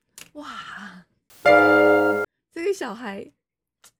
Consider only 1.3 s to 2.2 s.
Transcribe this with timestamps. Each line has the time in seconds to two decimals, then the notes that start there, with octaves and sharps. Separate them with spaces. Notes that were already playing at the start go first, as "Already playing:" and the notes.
1.46 G#2 G#4 B4 D5 F5 F6 C7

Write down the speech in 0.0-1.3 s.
哇，